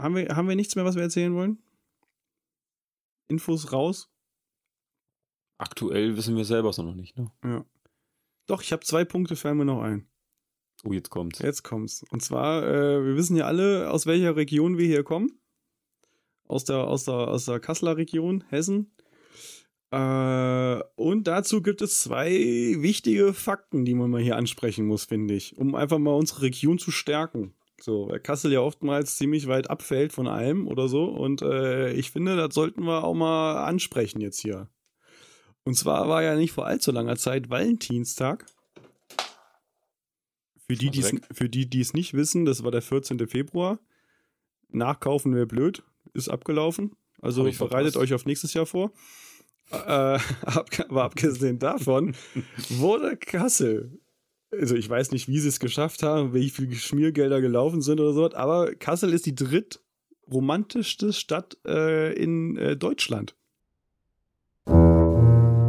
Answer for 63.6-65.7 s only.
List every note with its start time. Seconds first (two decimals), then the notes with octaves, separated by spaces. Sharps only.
64.68 E2
65.12 A#2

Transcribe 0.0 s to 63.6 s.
Haben wir, haben wir nichts mehr, was wir erzählen wollen? Infos raus? Aktuell wissen wir selber es noch nicht, ne? Ja. Doch, ich habe zwei Punkte, fallen mir noch ein. Oh, jetzt kommt's. Jetzt kommt's. Und zwar, äh, wir wissen ja alle, aus welcher Region wir hier kommen. aus der, aus der, aus der Kasseler Region, Hessen. Äh, und dazu gibt es zwei wichtige Fakten, die man mal hier ansprechen muss, finde ich, um einfach mal unsere Region zu stärken. So, weil Kassel ja oftmals ziemlich weit abfällt von allem oder so. Und äh, ich finde, das sollten wir auch mal ansprechen jetzt hier. Und zwar war ja nicht vor allzu langer Zeit Valentinstag. Für die, die's, für die, die es nicht wissen, das war der 14. Februar. Nachkaufen wäre blöd, ist abgelaufen. Also bereitet euch auf nächstes Jahr vor. Äh, ab- aber abgesehen davon wurde Kassel, also ich weiß nicht, wie sie es geschafft haben, wie viele Schmiergelder gelaufen sind oder so, aber Kassel ist die drittromantischste Stadt äh, in äh, Deutschland.